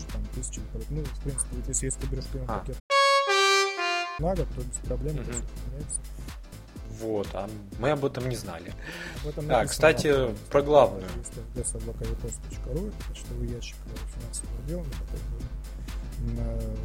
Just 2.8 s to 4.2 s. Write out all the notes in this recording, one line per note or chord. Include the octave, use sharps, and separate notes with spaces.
C#5
G4
F4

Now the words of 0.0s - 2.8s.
там тысячи, ну, в принципе, если, если ты берешь первый а. пакет